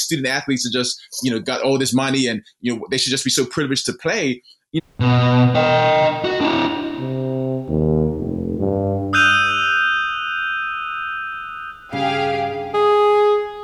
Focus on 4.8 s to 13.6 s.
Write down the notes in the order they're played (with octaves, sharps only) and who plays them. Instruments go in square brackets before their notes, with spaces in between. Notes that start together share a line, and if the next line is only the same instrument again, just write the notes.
[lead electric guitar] B2
D#5 G5
F#4
D4 E4
[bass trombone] C3
D#2
F1
G2
[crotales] D#6 E6 F#6 G6 D#7 F7
[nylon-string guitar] G2 C#3 [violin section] G4 G#4 F5
[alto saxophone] G#4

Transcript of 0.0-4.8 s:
student athletes are just you know got all this money and you know they should just be so privileged to play you